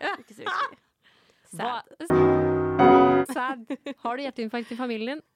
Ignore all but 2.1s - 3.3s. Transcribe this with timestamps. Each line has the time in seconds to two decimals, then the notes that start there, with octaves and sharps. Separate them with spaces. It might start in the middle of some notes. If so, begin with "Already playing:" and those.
Already playing: F#2 D#3 F#3 B3 D#5
2.79 C#3 F#3 B3 F#5